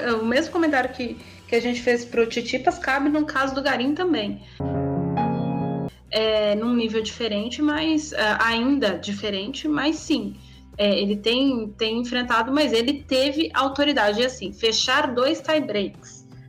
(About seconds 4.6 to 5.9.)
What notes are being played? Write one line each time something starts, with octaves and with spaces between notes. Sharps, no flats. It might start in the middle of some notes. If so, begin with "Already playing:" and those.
Already playing: F2 C#3
C#3
F3
A#3 G#5
C#3
C#3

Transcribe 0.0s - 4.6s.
o mesmo comentário que, que a gente fez pro Titipas cabe no caso do Garim também.